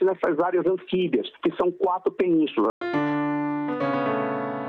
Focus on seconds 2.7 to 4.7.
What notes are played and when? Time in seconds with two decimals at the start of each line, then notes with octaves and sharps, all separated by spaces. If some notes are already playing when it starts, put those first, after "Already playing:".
2.81 F4
2.93 D3 D4
3.68 B3
3.80 C#3 C#4
3.93 B3
4.06 A3